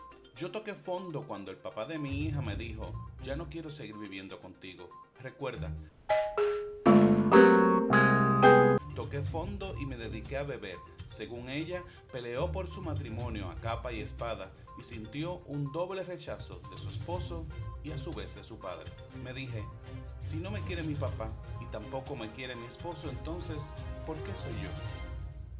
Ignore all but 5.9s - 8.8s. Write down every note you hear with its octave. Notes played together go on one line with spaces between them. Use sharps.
D#5 G#5
G#4
G1 G#3 A3 F4
F#3 A3 A#3 C4 G4 B4
C2 G#3
B3 G#4 G5 G6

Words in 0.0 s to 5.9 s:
Yo toqué fondo cuando el papá de mi hija me dijo, ya no quiero seguir viviendo contigo. Recuerda,